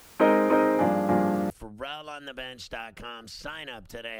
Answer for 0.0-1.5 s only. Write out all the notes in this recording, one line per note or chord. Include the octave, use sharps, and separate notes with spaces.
G#3 C4 D#4 A#4 D#5
G#3 C4 D#4 A#4 D#5
G2 F3 A#3 D4 G#4
G2 F3 A#3 D4 G#4